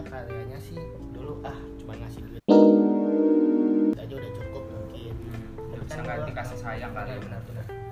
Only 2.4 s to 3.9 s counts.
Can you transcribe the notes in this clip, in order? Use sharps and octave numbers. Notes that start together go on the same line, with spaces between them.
G#3 B3 D4 D#4 F#4 A#4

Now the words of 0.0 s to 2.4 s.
kayaknya sih dulu. Ah cuma ngasih duit